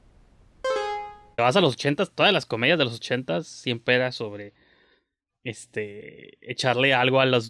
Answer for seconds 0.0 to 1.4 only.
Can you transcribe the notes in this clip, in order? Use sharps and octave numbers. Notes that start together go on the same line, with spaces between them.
C5
A4
G#4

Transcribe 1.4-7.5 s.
vas a los ochentas, todas las comedias de los ochentas siempre era sobre este echarle algo a los